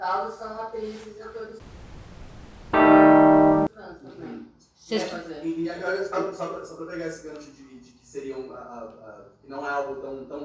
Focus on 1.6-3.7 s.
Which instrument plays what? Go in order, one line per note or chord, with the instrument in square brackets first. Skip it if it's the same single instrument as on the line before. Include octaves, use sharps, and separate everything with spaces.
[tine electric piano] D#3 G3 A3 D#4 G4 A4